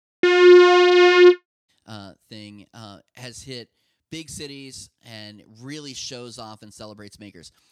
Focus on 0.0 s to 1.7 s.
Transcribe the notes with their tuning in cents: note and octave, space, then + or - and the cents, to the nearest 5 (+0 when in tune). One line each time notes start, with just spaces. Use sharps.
F4 +40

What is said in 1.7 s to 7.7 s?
uh, thing. Uh, has hit big cities and really shows off and celebrates makers.